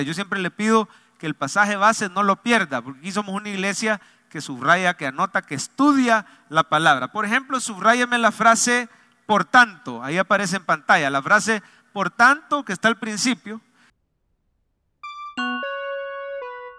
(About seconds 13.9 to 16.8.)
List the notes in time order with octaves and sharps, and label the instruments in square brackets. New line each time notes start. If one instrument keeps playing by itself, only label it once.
[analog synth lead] D6
[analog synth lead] B3 [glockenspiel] C#6 F#6 F7
[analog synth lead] C#5
B4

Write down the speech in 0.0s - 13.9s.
Yo siempre le pido que el pasaje base no lo pierda, porque aquí somos una iglesia que subraya, que anota, que estudia la palabra. Por ejemplo, subrayame la frase por tanto, ahí aparece en pantalla, la frase por tanto que está al principio,